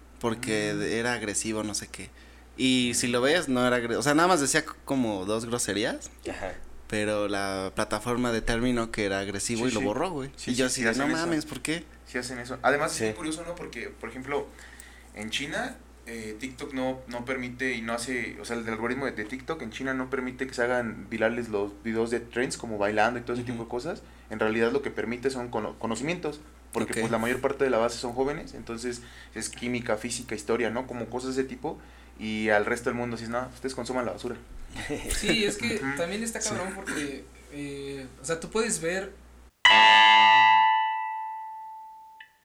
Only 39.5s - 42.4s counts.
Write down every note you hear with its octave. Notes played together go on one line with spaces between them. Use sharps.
A5 B5